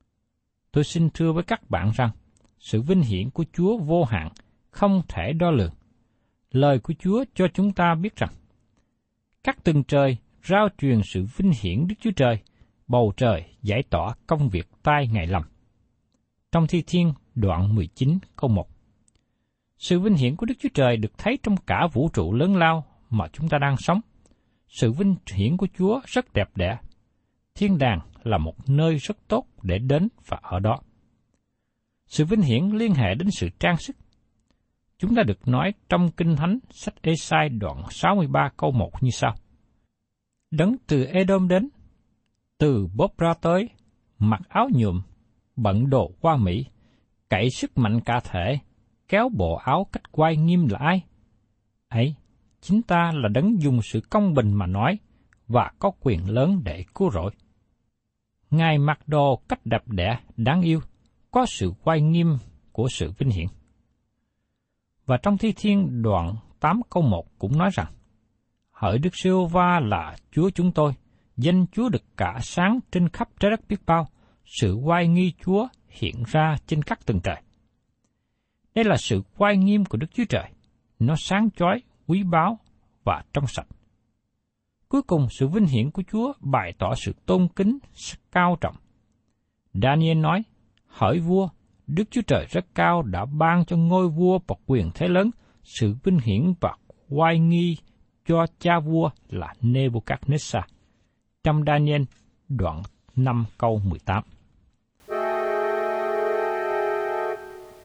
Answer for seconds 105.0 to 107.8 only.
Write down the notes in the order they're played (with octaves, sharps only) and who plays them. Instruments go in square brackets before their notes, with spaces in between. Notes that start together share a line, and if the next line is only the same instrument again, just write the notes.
[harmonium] A3 F#4 G#4 A4 D#5 G5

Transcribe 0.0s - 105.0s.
Tôi xin thưa với các bạn rằng, sự vinh hiển của Chúa vô hạn, không thể đo lường. Lời của Chúa cho chúng ta biết rằng, các tầng trời rao truyền sự vinh hiển Đức Chúa Trời, bầu trời giải tỏa công việc tai Ngài làm. Trong Thi Thiên đoạn 19 câu 1 sự vinh hiển của Đức Chúa Trời được thấy trong cả vũ trụ lớn lao mà chúng ta đang sống. Sự vinh hiển của Chúa rất đẹp đẽ. Thiên đàng là một nơi rất tốt để đến và ở đó. Sự vinh hiển liên hệ đến sự trang sức. Chúng ta được nói trong Kinh Thánh sách Esai đoạn 63 câu 1 như sau. Đấng từ Edom đến, từ bóp ra tới, mặc áo nhuộm, bận đồ qua Mỹ, cậy sức mạnh cả thể, kéo bộ áo cách quay nghiêm là ai? Ấy, chính ta là đấng dùng sự công bình mà nói, và có quyền lớn để cứu rỗi. Ngài mặc đồ cách đập đẽ, đáng yêu, có sự quay nghiêm của sự vinh hiển. Và trong thi thiên đoạn 8 câu 1 cũng nói rằng, Hỡi Đức Siêu Va là Chúa chúng tôi, danh Chúa được cả sáng trên khắp trái đất biết bao, sự quay nghi Chúa hiện ra trên các tầng trời. Đây là sự quay nghiêm của Đức Chúa Trời. Nó sáng chói, quý báu và trong sạch. Cuối cùng, sự vinh hiển của Chúa bày tỏ sự tôn kính cao trọng. Daniel nói, hỏi vua, Đức Chúa Trời rất cao đã ban cho ngôi vua và quyền thế lớn, sự vinh hiển và oai nghi cho cha vua là Nebuchadnezzar. Trong Daniel đoạn 5 câu 18.